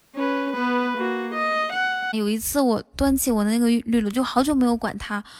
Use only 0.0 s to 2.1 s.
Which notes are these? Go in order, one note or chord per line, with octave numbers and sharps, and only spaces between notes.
C#4 B4
B3 B4
A#3 F#4
D#5
F#5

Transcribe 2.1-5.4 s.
有一次我端起我的那个绿萝，就好久没有管它。